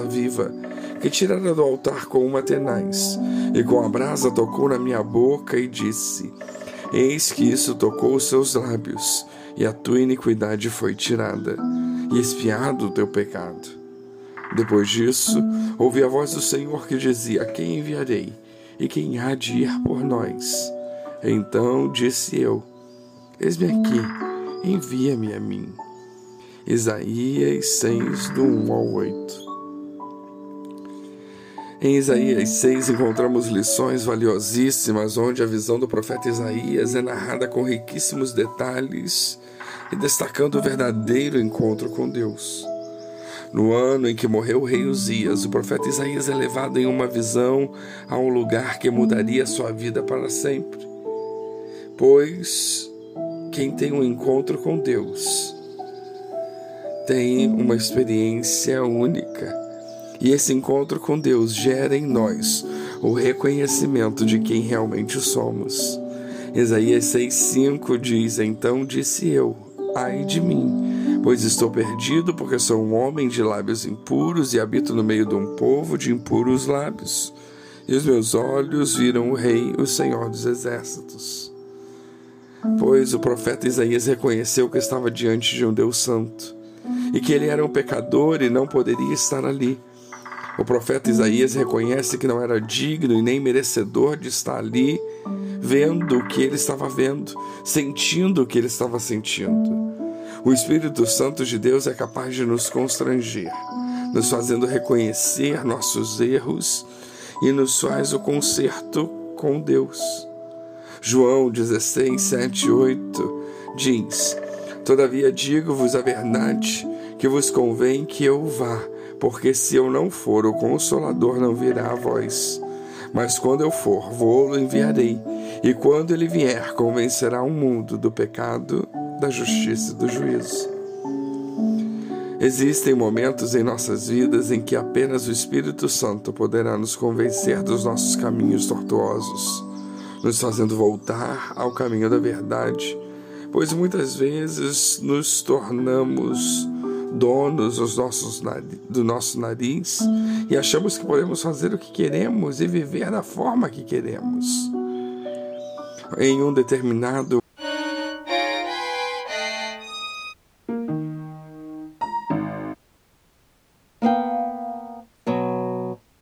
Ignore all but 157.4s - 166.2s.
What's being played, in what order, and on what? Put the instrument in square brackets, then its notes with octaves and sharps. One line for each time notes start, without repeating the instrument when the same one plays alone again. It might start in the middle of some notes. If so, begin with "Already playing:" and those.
[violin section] D4 D#4 C#5 F#6
D#4 F4 G#4 C#5 A#6 D7
B4 G5 G#5 B5 C6
A3 D#5 G5 A5 F#6 C7
D#6
[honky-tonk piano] A#3
D#3
A#5
G#1
[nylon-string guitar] A#3 B3 F5 G5
B2 F#3 F#4